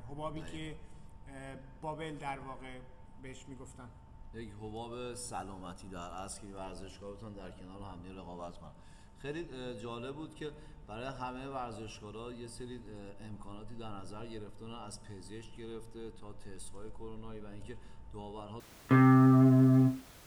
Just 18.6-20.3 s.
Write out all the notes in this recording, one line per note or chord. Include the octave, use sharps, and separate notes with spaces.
C3